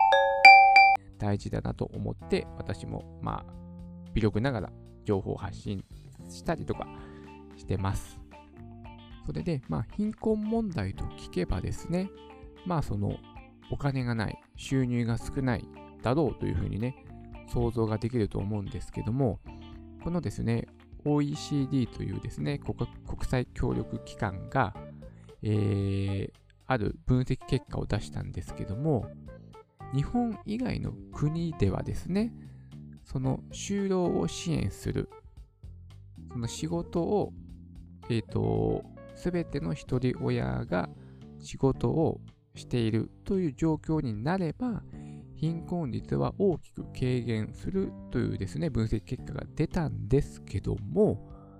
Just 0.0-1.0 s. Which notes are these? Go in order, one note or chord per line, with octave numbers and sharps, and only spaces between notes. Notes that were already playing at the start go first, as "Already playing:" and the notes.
Already playing: G5 A5
C#5
G5
G5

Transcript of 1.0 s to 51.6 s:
大事だなと思って、私も、まあ、微力ながら情報発信したりとかしてます。それで、まあ、貧困問題と聞けばですね、まあ、その、お金がない、収入が少ないだろうというふうにね、想像ができると思うんですけども、このですね、OECD というですね、国際協力機関が、えー、ある分析結果を出したんですけども、日本以外の国ではですね、その就労を支援する、その仕事を、えっ、ー、と、すべての一人親が仕事をしているという状況になれば、貧困率は大きく軽減するというですね、分析結果が出たんですけども、